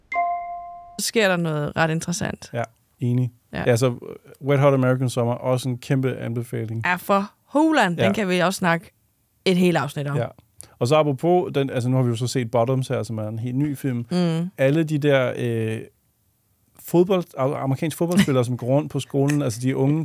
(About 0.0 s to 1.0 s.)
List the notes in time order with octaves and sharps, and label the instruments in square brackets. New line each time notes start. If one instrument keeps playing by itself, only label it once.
[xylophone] F5 C6 C7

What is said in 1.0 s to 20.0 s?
sker der noget ret interessant. Ja, enig. Ja. Ja. så Wet Hot American Summer, også en kæmpe anbefaling. Er for Hulan, ja. Den kan vi også snakke et helt afsnit om. Ja. Og så apropos, den, altså nu har vi jo så set Bottoms her, som er en helt ny film. Mm. Alle de der øh, fodbold, amerikanske fodboldspillere, som går rundt på skolen, altså de unge